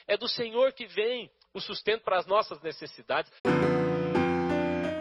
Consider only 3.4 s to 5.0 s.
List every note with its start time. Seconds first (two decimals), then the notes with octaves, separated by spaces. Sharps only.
3.45 F#2 D3 F3 B3
3.62 B3
4.15 F2 F3
4.49 D4
4.83 D#4